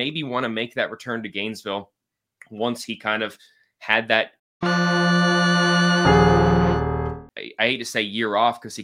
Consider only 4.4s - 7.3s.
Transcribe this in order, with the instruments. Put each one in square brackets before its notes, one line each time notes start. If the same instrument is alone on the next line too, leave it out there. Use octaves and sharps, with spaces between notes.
[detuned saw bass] F3 [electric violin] D5 F#6
[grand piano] D#1 G#4